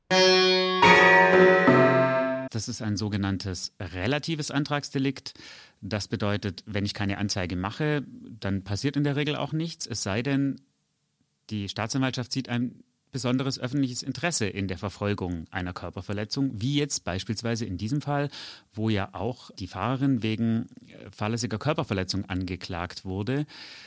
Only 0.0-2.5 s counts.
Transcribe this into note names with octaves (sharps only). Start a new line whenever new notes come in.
F#3
F#2 F3 G#4 A#5 C#7 D7
F#3
C3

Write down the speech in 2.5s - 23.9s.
Das ist ein sogenanntes relatives Antragsdelikt. Das bedeutet, wenn ich keine Anzeige mache, dann passiert in der Regel auch nichts, es sei denn, die Staatsanwaltschaft sieht ein besonderes öffentliches Interesse in der Verfolgung einer Körperverletzung, wie jetzt beispielsweise in diesem Fall, wo ja auch die Fahrerin wegen äh, fahrlässiger Körperverletzung angeklagt wurde,